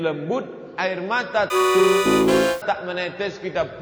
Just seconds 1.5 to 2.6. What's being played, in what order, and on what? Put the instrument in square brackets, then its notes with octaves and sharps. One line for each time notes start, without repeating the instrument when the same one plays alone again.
[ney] F#4 [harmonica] B4 D5 D#6
[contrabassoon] F#3 [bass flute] G4
[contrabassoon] A1 [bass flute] F#4
[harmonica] E3 C#4 F4 [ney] C5